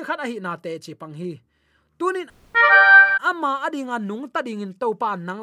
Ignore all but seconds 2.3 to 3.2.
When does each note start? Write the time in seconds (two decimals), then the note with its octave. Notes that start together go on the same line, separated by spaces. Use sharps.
2.55 A#4
2.62 D5
2.70 G5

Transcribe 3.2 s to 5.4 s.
ama adinga nung ta ding in to pa nang